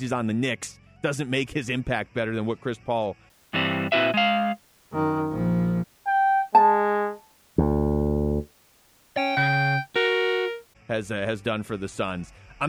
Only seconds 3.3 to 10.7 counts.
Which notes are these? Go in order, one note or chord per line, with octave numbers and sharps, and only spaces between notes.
G2 E3 G3 C4
A#2 C4 E4 F#4 B4 E5
G#3 F5
F#2 D#3
A#1 F3
G5
G#3 A5
D2
C#4 G5
C#3 G5
F#4 A#4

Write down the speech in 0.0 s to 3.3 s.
he's on the Knicks doesn't make his impact better than what Chris Paul